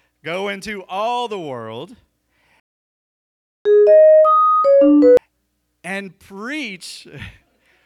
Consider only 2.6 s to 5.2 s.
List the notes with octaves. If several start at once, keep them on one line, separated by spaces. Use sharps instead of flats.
G#4
D#5
D#6
C#5
D4
B4